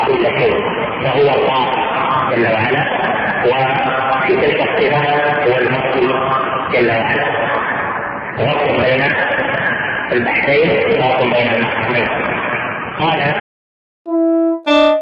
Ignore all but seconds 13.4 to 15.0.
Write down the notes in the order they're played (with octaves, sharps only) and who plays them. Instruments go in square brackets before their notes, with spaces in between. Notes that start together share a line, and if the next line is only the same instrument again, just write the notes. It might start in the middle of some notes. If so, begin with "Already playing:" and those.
[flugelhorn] E4
[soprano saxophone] D4 [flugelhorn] D#5